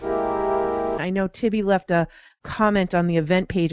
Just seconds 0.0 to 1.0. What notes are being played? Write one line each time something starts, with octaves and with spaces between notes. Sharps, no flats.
G#3 A#3 E4 G4 A#4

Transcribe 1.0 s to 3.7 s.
I know tibby left a comment on the event page.